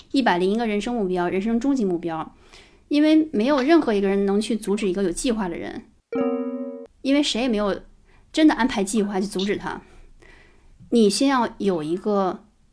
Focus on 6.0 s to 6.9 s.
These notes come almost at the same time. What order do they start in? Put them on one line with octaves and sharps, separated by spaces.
A#4 C4 C#5 B3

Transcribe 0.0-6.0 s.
一百零一个人生目标、人生终极目标。因为没有任何一个人能去阻止一个有计划的人，